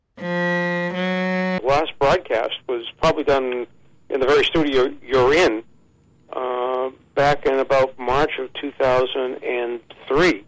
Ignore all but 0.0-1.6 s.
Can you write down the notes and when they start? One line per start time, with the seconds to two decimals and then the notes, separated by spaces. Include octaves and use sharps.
0.21 F3
0.94 F#3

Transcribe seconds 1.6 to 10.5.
last broadcast was probably done in the very studio you're in, uh, back in about March of 2003.